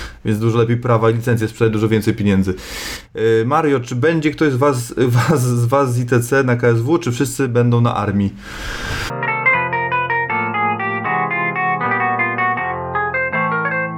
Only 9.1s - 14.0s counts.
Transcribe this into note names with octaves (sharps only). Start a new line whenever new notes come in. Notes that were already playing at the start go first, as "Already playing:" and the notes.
Already playing: C3 D#3 G3 A#3
A#4
A4
C5
F2 C3 F3 B4
A#4
B4
A#4
A2 F3 A#3 A4
G#4
G4
C3 E3 G#3 F#4
F4
F#4
A#2 G3 B3
G4
F#4
F4
F#4
F2 C3 F3 F#4
G#4
C5
A2 E3 A3 C5
A#4
C#5
C5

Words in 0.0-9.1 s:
Więc dużo lepiej prawa i licencje sprzedać dużo więcej pieniędzy. Yy, Mario, czy będzie ktoś z was, was, z was z ITC na KSW, czy wszyscy będą na armii?